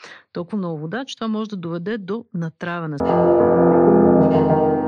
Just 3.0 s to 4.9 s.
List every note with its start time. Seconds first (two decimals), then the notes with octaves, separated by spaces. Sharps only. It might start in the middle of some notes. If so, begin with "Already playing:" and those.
Already playing: F1
3.09 F2
3.24 F3
3.40 F1
3.56 F3
3.72 F3
3.87 G#3
4.03 F2
4.19 D#3
4.34 D#3
4.50 D#3